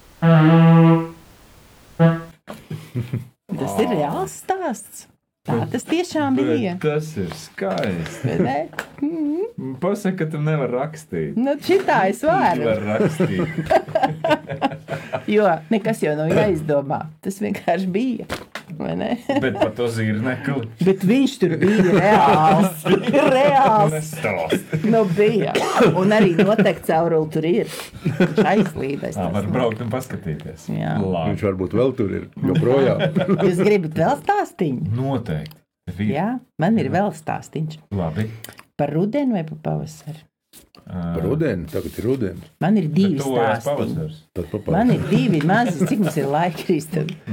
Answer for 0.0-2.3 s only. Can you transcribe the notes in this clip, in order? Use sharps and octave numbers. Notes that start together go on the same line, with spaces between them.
E3
D#3
E3
E3